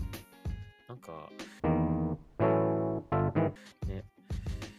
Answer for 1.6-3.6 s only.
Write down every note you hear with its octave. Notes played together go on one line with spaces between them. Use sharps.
E2 D#3 A#3
A2 E3 F#3 C#4 A4
G1 F4 A4 E5
G#2 D#3 E3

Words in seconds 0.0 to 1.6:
なんか、